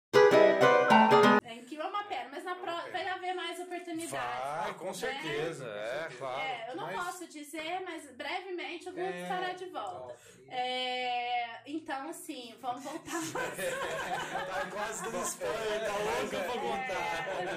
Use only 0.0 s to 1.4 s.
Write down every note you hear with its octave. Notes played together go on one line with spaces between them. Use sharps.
G4 G#4 B4
G3 E4 D#5
B4 C5 D5 F#5
A3 G5 A#5
A#3 G#4 D5
G#3 B3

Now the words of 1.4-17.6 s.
É, que é uma pena, mas na uma próxima vai haver mais oportunidades. Vai, com né? certeza, é, claro. É, eu não Mas- posso dizer, mas brevemente o Guto É, estará de volta. É, então, assim, vamos voltar. Tá quase dando spoiler, tá louca pra contar.